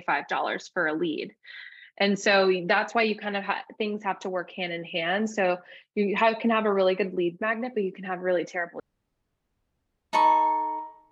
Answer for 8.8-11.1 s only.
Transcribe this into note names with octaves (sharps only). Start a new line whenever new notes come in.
D#4 A4 B5 C#6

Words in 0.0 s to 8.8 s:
$5 for a lead. And so that's why you kind of things have to work hand in hand. So you have, can have a really good lead magnet, but you can have really terrible